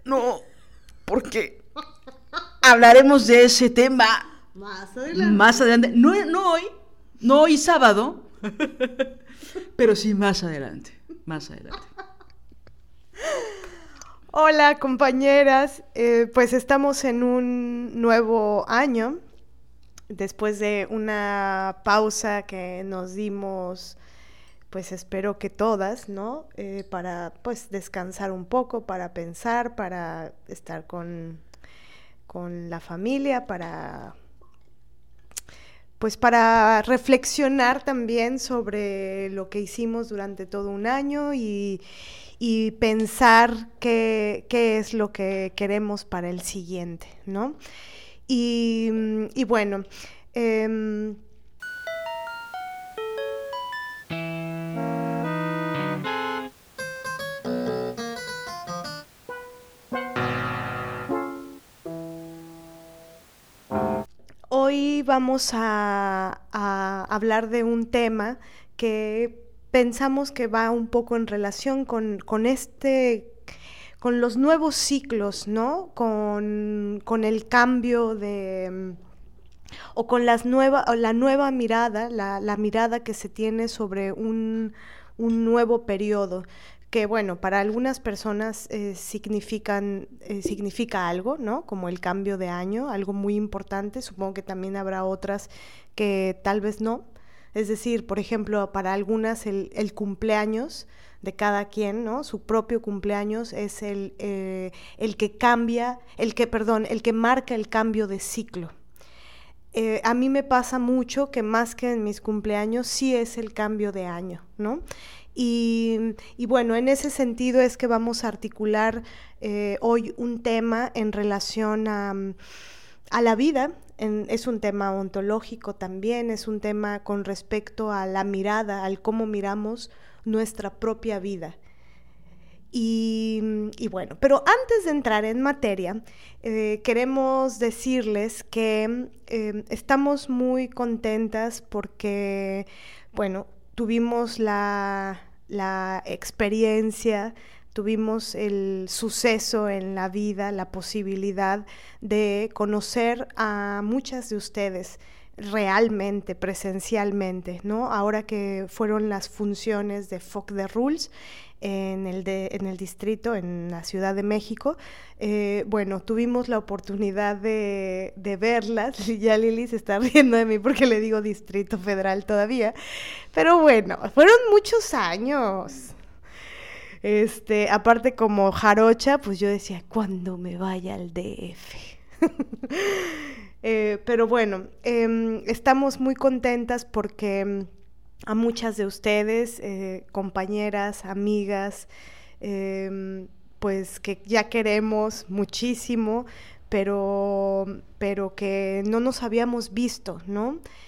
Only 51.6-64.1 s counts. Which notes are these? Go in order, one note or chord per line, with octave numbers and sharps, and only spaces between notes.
F#6
E5
A#5
F6
F#5
A4
C#5
B5
A6
E3 E4
A#3 C#4
D#4 B4
D3 F#3
C4 G#4 A4 C6 F#6
C5
C5
C#5
B1
B1
A#3
B4
B4
F4
F3
D4
B4
B3 C5 F#5
G#1 B2
C#4 F4 A4
E3
D2 G#2 C3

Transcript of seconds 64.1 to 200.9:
hoy vamos a, a hablar de un tema que pensamos que va un poco en relación con, con este con los nuevos ciclos, ¿no? Con, con el cambio de o con las nueva, o la nueva mirada, la, la mirada que se tiene sobre un, un nuevo periodo, que bueno, para algunas personas eh, significan, eh, significa algo, ¿no? Como el cambio de año, algo muy importante, supongo que también habrá otras que tal vez no. Es decir, por ejemplo, para algunas el, el cumpleaños de cada quien, ¿no? Su propio cumpleaños es el, eh, el que cambia, el que, perdón, el que marca el cambio de ciclo. Eh, a mí me pasa mucho que más que en mis cumpleaños sí es el cambio de año, ¿no? Y, bueno, en ese sentido es que vamos a articular eh, hoy un tema en relación a, a la vida, es un tema ontológico también, es un tema con respecto a la mirada, al cómo miramos nuestra propia vida. Y, bueno, pero antes de entrar en materia, eh, queremos decirles que em, estamos muy contentas porque, bueno, tuvimos la, la experiencia tuvimos el suceso en la vida, la posibilidad de conocer a muchas de ustedes realmente, presencialmente, ¿no? Ahora que fueron las funciones de FOC de Rules en el, en el distrito, en la Ciudad de México, eh, bueno, tuvimos la oportunidad de, de verlas. Ya Lili se está riendo de mí porque le digo Distrito Federal todavía, pero bueno, fueron muchos años. Este, aparte como jarocha, pues yo decía, cuando me vaya al DF. Eh, pero bueno, em, estamos muy contentas porque em, a muchas de ustedes, eh, compañeras, amigas, em, pues que ya queremos muchísimo, pero, pero que no nos habíamos visto, ¿no?